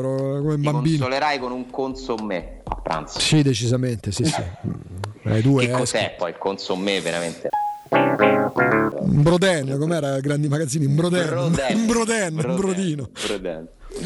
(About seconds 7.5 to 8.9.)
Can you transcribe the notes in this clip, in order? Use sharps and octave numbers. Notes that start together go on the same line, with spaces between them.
G#5
C3 E3 G3 C#4 D4
G#2 C3 G#3 C4 C#4
C#2 B2 F5
D2 A2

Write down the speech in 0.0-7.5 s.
Ero come Ti bambino. consolerai con un consommé a pranzo. Sì, decisamente, sì, sì. Eh, due, che eh, cos'è poi il consommé veramente?